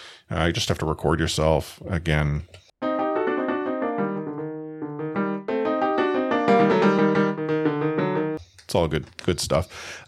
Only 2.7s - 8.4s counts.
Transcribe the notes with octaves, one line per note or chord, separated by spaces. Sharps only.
C4 D#4
D#4 G4
F#4 A4
D4 F#4
C4 D#4
D4 F#4
C4 D#4
A#3 D4
D#3 G3
D#3
D3
D#3
D3
D#3
D#3 G3
A3 C4
C4 D#4
D#4 G4
D4 F#4
C4 D#4
A#3 D4
G3 A#3
D#3 G3
F#3 A3
D#3 G3
D#3 G3
D#3 G3
D#3
D#3
D3
D#3
D3 F#3
D#3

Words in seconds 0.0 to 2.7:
Uh, you just have to record yourself. Again,